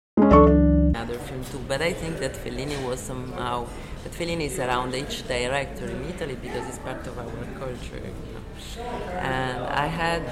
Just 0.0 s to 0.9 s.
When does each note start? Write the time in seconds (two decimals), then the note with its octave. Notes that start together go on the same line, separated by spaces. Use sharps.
0.17 G#3 C#4
0.31 C#2 E3 F#3 D4 A4 C#6
0.47 D4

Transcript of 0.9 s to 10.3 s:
other film too but I think that Fellini was somehow but Fellini is around each director in Italy because it's part of our culture you know. and I had